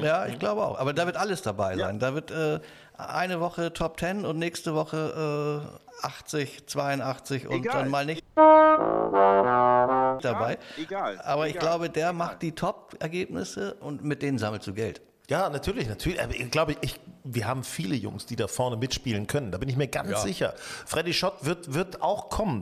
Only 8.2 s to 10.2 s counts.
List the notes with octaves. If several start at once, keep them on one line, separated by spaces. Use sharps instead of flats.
D#4
A1
G2
B2
C3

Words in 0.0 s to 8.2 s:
Ja, ich glaube auch. Aber da wird alles dabei sein. Ja. Da wird äh, eine Woche Top Ten und nächste Woche äh, 80, 82 und egal, dann mal nicht